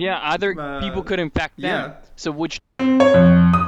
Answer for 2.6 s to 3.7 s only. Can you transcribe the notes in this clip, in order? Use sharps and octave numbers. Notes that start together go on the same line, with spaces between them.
C4
C#5
F2
D#6